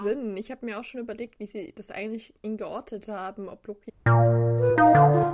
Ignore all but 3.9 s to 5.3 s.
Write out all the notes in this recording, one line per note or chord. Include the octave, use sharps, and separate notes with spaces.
A#2
B4
D#4 F5
D3
F4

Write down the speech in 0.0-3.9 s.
Sinn. Ich habe mir auch schon überlegt, wie sie das eigentlich ihn geortet haben, ob Loki